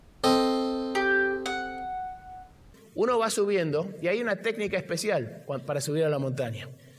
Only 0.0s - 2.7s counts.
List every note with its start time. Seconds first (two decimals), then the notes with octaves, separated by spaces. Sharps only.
0.24 C4 A4 D#5
0.95 G4
1.46 F#5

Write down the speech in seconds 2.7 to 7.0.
uno va subiendo y hay una técnica especial para subir a la montaña.